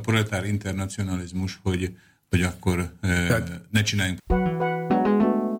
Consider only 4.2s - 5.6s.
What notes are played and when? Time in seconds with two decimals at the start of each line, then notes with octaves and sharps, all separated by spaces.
4.30 F#3 F#4 B4 F#5
4.45 E3
4.60 F#4 B4 F#5
4.90 F#3 G#3 B3 D4 F#4
5.05 G#3
5.20 G#3 A3 B3 D4 F#4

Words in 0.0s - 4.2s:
proletár internacionalizmus, hogy hogy akkor Tehát, ne csináljunk